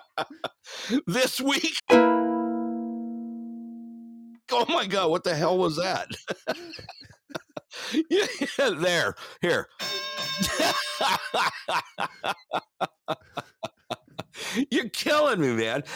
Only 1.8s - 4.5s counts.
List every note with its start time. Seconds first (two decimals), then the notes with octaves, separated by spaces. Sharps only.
1.90 A#3 E4 B4 G#5